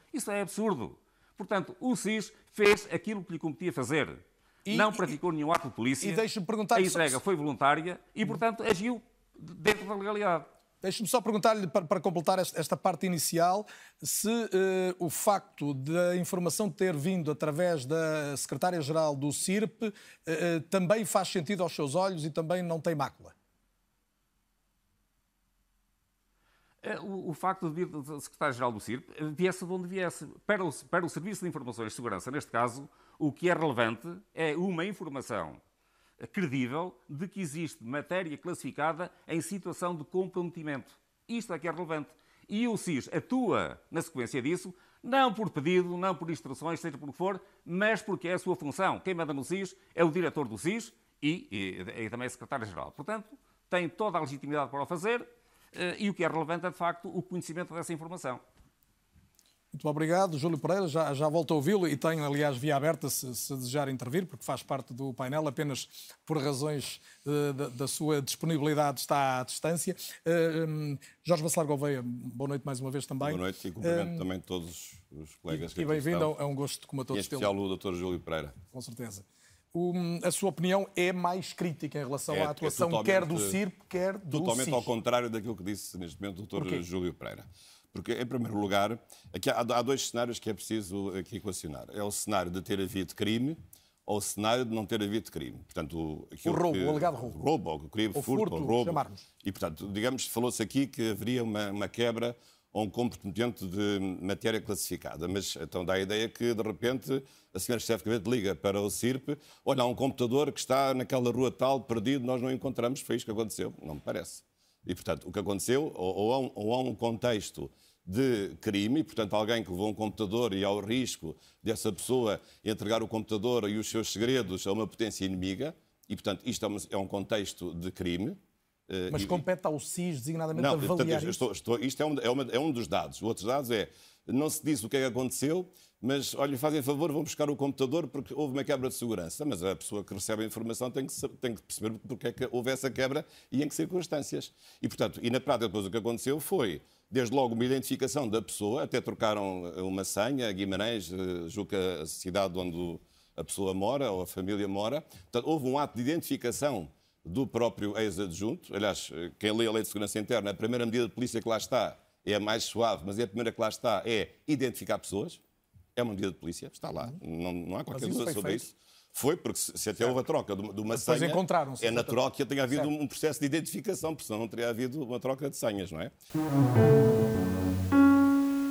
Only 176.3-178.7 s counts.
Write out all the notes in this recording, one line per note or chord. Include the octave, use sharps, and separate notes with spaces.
D#3
C#3
B2
A2 A3
D#3
C#3
B2
A2
F#2
C#4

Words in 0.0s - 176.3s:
Isso é absurdo. Portanto, o SIS fez aquilo que lhe competia fazer. E, não praticou nenhum ato de polícia. E deixe-me perguntar... A entrega foi voluntária e, portanto, agiu dentro da legalidade. Deixe-me só perguntar-lhe, para, para, completar esta parte inicial, se uh, o facto da informação ter vindo através da Secretária-Geral do CIRP uh, uh, também faz sentido aos seus olhos e também não tem mácula. O, o facto de do Secretário-Geral do CIRP viesse de onde viesse. Para o, para o Serviço de Informações de Segurança, neste caso, o que é relevante é uma informação credível de que existe matéria classificada em situação de comprometimento. Isto é que é relevante. E o SIS atua na sequência disso, não por pedido, não por instruções, seja por que for, mas porque é a sua função. Quem manda no SIS é o diretor do SIS e, e, e também a secretária-geral. Portanto, tem toda a legitimidade para o fazer eh, e o que é relevante é, de facto, o conhecimento dessa informação. Muito obrigado, Júlio Pereira. Já, já volto a ouvi-lo e tenho, aliás, via aberta se, se, desejar intervir, porque faz parte do painel, apenas por razões uh, da, da, sua disponibilidade está à distância. Uh, Jorge Bacelar Gouveia, boa noite mais uma vez também. Boa noite e cumprimento uh, também todos os colegas e, que E bem-vindo, é um gosto como a todos. Em especial o Dr. Júlio Pereira. Com certeza. Um, a sua opinião é mais crítica em relação é, à atuação é quer do CIRP, quer do Totalmente ao contrário daquilo que disse neste momento o Dr. Júlio Pereira. Porque, em primeiro lugar, aqui há, há dois cenários que é preciso aqui equacionar. É o cenário de ter havido crime ou o cenário de não ter havido crime. Portanto, o, o roubo, que, o alegado roubo. Roubo, ou o crime, furto, furto, ou roubo. Chamarmos. E, portanto, digamos, falou-se aqui que haveria uma, uma quebra ou um comprometimento de matéria classificada. Mas então dá a ideia que, de repente, a senhora chefe de gabinete liga para o CIRP, olha, há um computador que está naquela rua tal, perdido, nós não encontramos. Foi isto que aconteceu. Não me parece. E, portanto, o que aconteceu, ou, ou, há, um, ou há um contexto de crime, portanto, alguém que levou um computador e ao risco dessa pessoa entregar o computador e os seus segredos a uma potência inimiga, e, portanto, isto é um contexto de crime. Eh, Mas compete ao SIS, designadamente, não, avaliar portanto, estou, estou, isto é um, é, uma, é um dos dados. O outro dado é, não se diz o que é que aconteceu, mas, olha, fazem favor, vão buscar o computador porque houve uma quebra de segurança. Mas a pessoa que recebe a informação tem que, tem que perceber porque é que houve essa quebra e em que circunstâncias. E, portanto, e na prática depois o que aconteceu foi, desde logo, uma identificação da pessoa, até trocaram uma senha, Guimarães, eh, Juca, a cidade onde a pessoa mora ou a família mora. Portanto, houve um ato de identificação do próprio ex-adjunto. Aliás, quem lê a Lei de Segurança Interna, a primeira medida de polícia que lá está é a mais suave, mas é a primeira que lá está é identificar pessoas é uma medida de polícia, está lá, não, não há qualquer dúvida sobre feito. isso. Foi, porque se até houve a troca de uma Depois senha, é natural que tenha havido certo. um processo de identificação, porque senão não teria havido uma troca de senhas, não é?